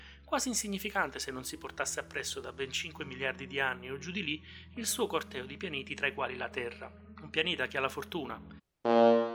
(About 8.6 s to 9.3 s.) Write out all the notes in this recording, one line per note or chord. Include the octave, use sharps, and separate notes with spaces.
A#2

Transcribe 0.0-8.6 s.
quasi insignificante se non si portasse appresso da ben 5 miliardi di anni o giù di lì il suo corteo di pianeti tra i quali la Terra, un pianeta che ha la fortuna,